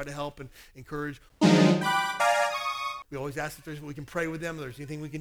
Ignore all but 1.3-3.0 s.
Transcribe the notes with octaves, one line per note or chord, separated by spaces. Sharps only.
D#3 F3 F#3 G#3 D4 D#4
G5 B5 D6 F#6
D5 F5 G#5 A#5
C#6 D#6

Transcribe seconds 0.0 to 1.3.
to help and encourage.